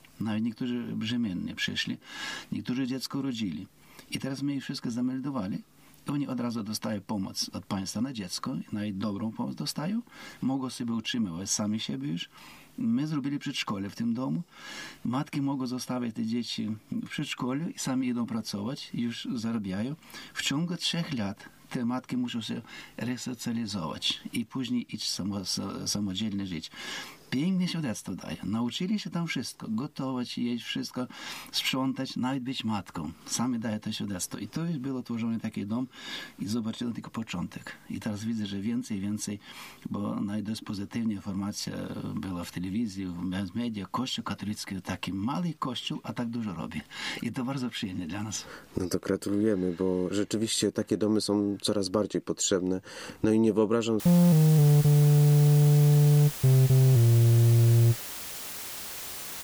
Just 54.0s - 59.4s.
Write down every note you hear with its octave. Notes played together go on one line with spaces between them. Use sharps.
F3
D#3
D3
D3
C3
C3
A#2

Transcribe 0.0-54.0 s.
Nawet niektórzy brzemiennie przyszli, niektórzy dziecko rodzili. I teraz my ich wszystko zameldowali i oni od razu dostają pomoc od państwa na dziecko, nawet dobrą pomoc dostają, mogą sobie utrzymywać sami siebie już. My zrobili przedszkole w tym domu. Matki mogą zostawiać te dzieci w przedszkolu i sami idą pracować, już zarabiają. W ciągu trzech lat te matki muszą się resocjalizować i później iść samo, samodzielnie żyć piękne świadectwo daje. Nauczyli się tam wszystko, gotować, jeść wszystko, sprzątać, nawet być matką. Sami daje to świadectwo. I to było tworzony taki dom i zobaczyłem tylko początek. I teraz widzę, że więcej więcej, bo nawet dość pozytywna informacja była w telewizji, w media. Kościół katolicki, taki mały kościół, a tak dużo robi. I to bardzo przyjemnie dla nas. No to gratulujemy, bo rzeczywiście takie domy są coraz bardziej potrzebne. No i nie wyobrażam